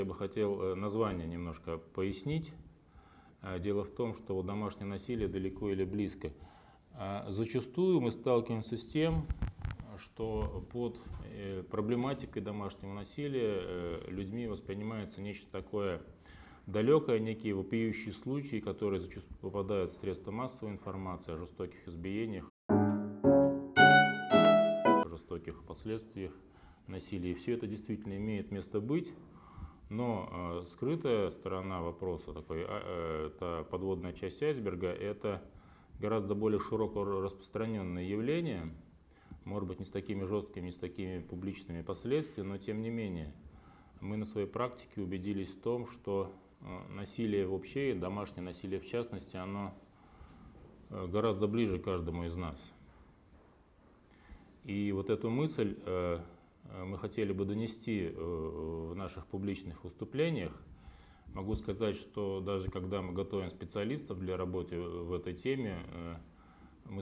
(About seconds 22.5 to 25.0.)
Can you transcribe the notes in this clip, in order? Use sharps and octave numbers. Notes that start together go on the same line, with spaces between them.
G#2 G#3 D4 F#4
C#2 C#3 F#3 C#4 G#4
D3 G#3 C#4 F#4 F#5
E3 G#3 D4 E5
G#3 B3 E4 B4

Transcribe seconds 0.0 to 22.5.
я бы хотел э, название немножко пояснить. А, дело в том, что домашнее насилие далеко или близко. А, зачастую мы сталкиваемся с тем, что под э, проблематикой домашнего насилия э, людьми воспринимается нечто такое далекое, некие вопиющие случаи, которые зачастую попадают в средства массовой информации о жестоких избиениях,